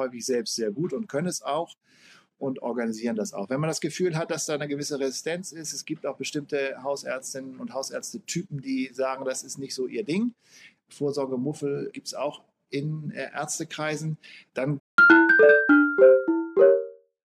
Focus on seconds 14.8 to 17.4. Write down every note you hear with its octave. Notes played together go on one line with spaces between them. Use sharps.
F6
E4 F#6
G6
A4 D5
G6
D4 F6
G4 C5
E4
G4 A#4 C#5